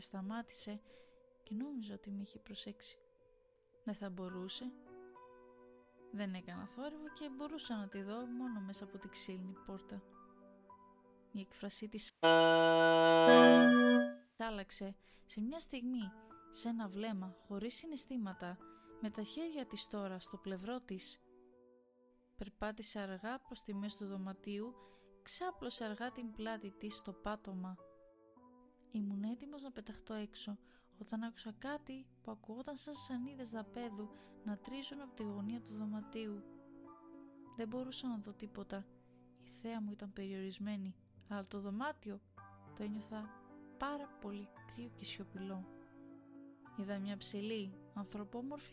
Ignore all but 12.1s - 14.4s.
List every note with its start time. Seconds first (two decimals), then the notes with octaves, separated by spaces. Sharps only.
12.24 E3 F#6
13.26 B3 D5 G#6